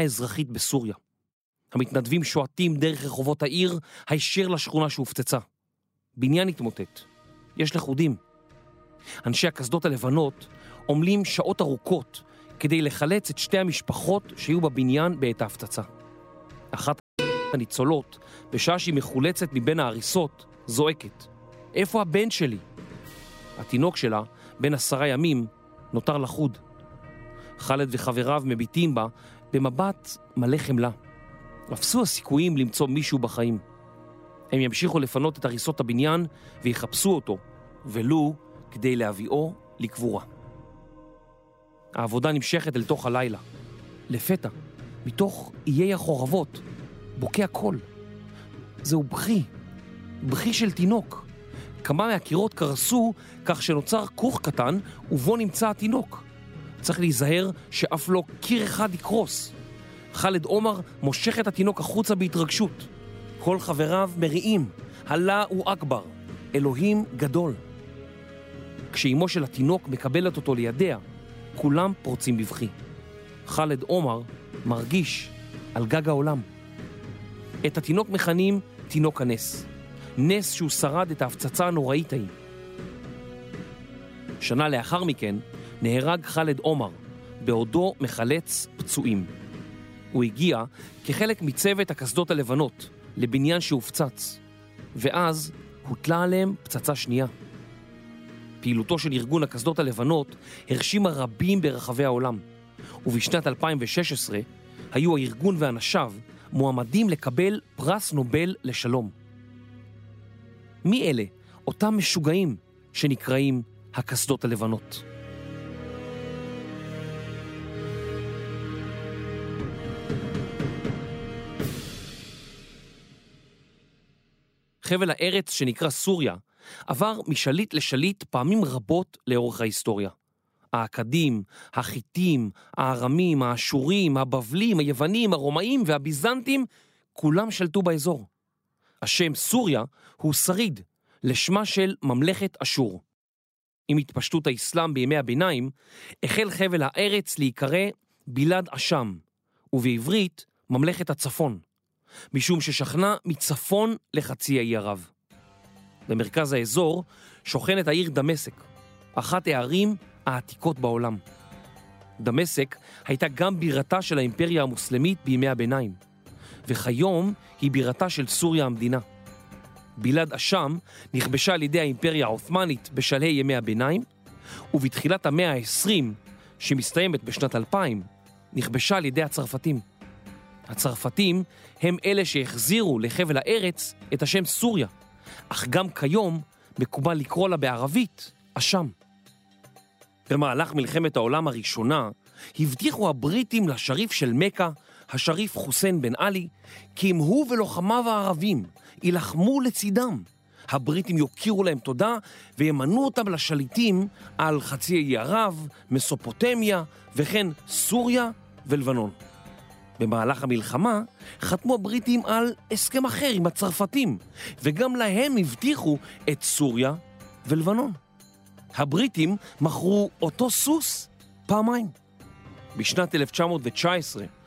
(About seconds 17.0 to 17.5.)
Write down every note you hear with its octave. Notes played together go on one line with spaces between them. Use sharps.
B4